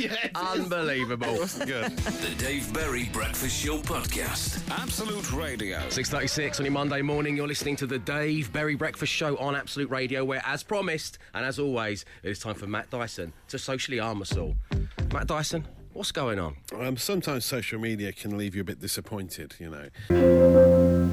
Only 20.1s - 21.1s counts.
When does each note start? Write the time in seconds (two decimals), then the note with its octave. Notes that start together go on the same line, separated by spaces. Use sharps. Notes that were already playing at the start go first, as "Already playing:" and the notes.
Already playing: F2 F4
20.20 C4
20.37 C5
20.54 C4